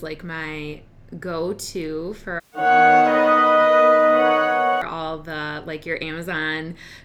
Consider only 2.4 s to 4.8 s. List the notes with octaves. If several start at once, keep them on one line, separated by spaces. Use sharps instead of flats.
D#3 B3 C#5 F#5
B4 D#5
D#3 B3
C#5 F#5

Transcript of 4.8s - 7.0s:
all the like your Amazon